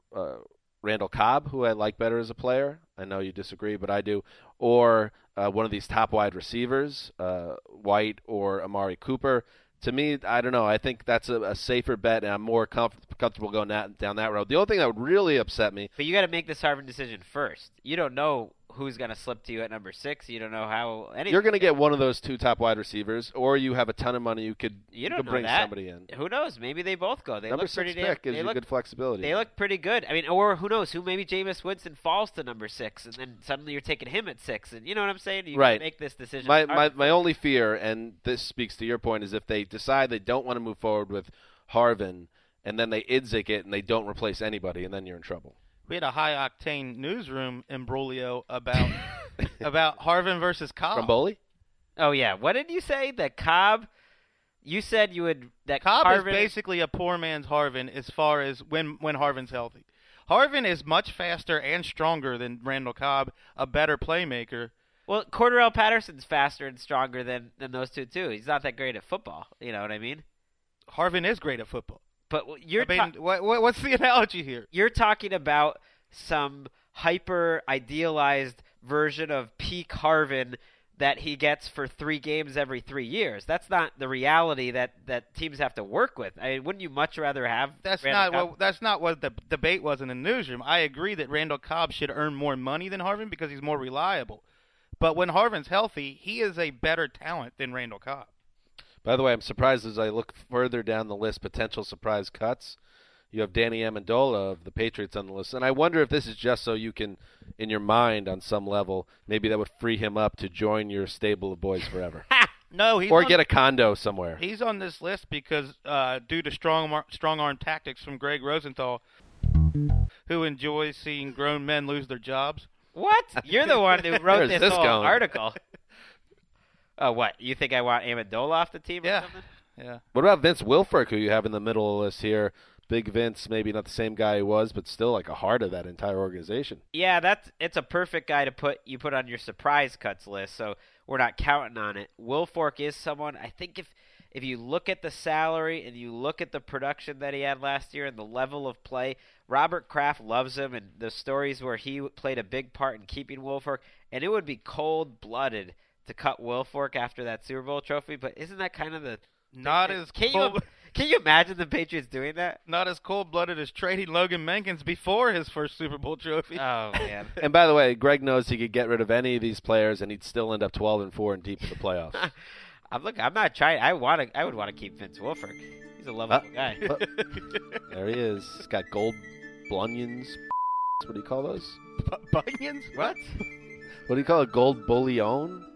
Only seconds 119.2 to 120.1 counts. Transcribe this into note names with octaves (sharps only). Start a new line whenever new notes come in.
D1
D#2
D3
F1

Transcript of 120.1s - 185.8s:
who enjoys seeing grown men lose their jobs. What? You're the one who wrote this, this whole going? article. Oh, what? You think I want Amendola off the team or Yeah. something? Yeah. What about Vince Wilfork, who you have in the middle of the list here? Big Vince, maybe not the same guy he was, but still like a heart of that entire organization. Yeah, that's it's a perfect guy to put you put on your surprise cuts list. So we're not counting on it. Wilfork is someone I think if if you look at the salary and you look at the production that he had last year and the level of play, Robert Kraft loves him and the stories where he played a big part in keeping Wilfork, and it would be cold blooded to cut Wilfork after that Super Bowl trophy. But isn't that kind of the Not as Can you can you imagine the Patriots doing that? not as cold blooded as trading Logan Mankins before his first Super Bowl trophy. Oh man. And by the way, Gregg knows he could get rid of any of these players, and he'd still end up 12 and four and deep in the playoffs. I'm look. I'm not trying. I want to. I would want to keep Vince Wilfork. He's a lovable Uh, guy. uh, there he is. He's got gold bunions. What do you call those? Bunions? What? What do you call it? Gold bullion?